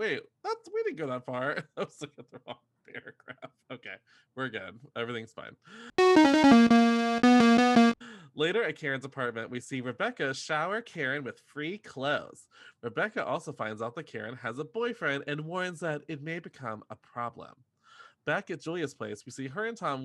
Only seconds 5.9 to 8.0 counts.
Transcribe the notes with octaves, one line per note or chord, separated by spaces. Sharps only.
F#4
D#4
C#4
D#4
C#4
A#3
A#3
B3
A#3
B3
A#3